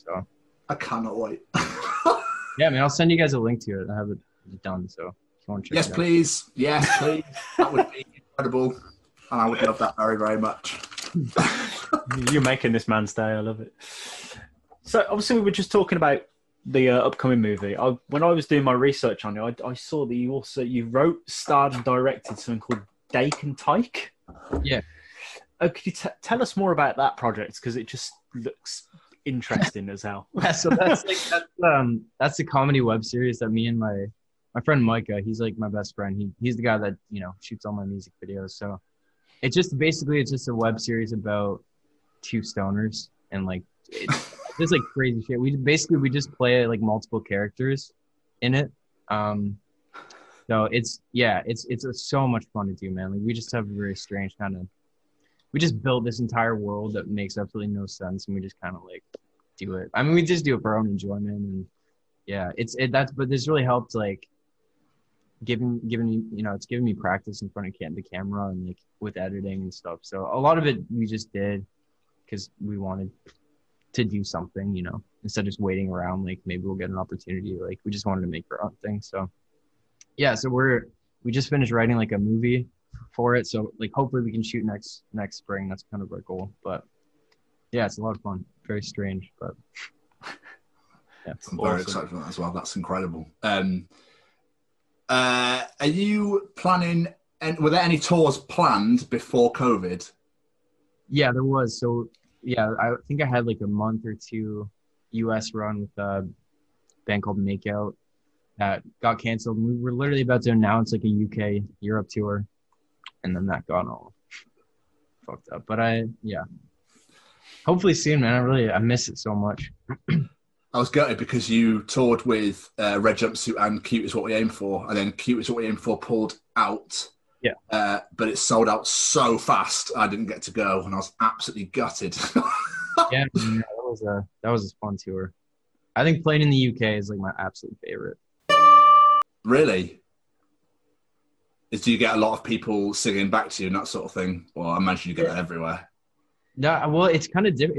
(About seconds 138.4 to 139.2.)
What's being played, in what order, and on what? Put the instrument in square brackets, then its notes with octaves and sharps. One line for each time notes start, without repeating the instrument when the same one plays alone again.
[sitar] D5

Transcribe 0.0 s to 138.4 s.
So I cannot wait. yeah, I mean, I'll send you guys a link to it. I have it done, so if you want to check yes, it please. Yes, please. that would be incredible, and I would love that very, very much. You're making this man's day. I love it. So obviously we were just talking about the uh, upcoming movie. I, when I was doing my research on it, I, I saw that you also you wrote, starred, and directed something called Dake and Tyke. Yeah. Uh, could you t- tell us more about that project because it just looks interesting as hell. Yeah, so that's like that's um that's the comedy web series that me and my my friend Micah, he's like my best friend. He he's the guy that you know shoots all my music videos. So it's just basically it's just a web series about two stoners and like it's just like crazy shit. We basically we just play like multiple characters in it. Um, so it's yeah, it's it's so much fun to do, man. Like we just have a very strange kind of. We just built this entire world that makes absolutely no sense, and we just kind of like do it. I mean, we just do it for our own enjoyment, and yeah, it's it. That's but this really helped like giving giving you know it's giving me practice in front of cam- the camera and like with editing and stuff. So a lot of it we just did because we wanted to do something, you know, instead of just waiting around. Like maybe we'll get an opportunity. Like we just wanted to make our own thing. So yeah, so we're we just finished writing like a movie for it. So like hopefully we can shoot next next spring. That's kind of our goal. But yeah, it's a lot of fun. Very strange, but yeah. I'm very Awesome. excited for that as well. That's incredible. Um, uh, are you planning? And were there any tours planned before COVID? Yeah, there was. So yeah, I think I had like a month or two US run with a band called Makeout that got canceled. We were literally about to announce like a UK Europe tour, and then that got all fucked up. But I yeah, hopefully soon, man. I really I miss it so much. I was gutted because you toured with uh, Red Jumpsuit and Cute is What We Aim For, and then Cute is What We Aim For pulled out. Yeah. Uh, but it sold out so fast, I didn't get to go, and I was absolutely gutted. Yeah, that was a that was a fun tour. I think playing in the UK is like my absolute favorite.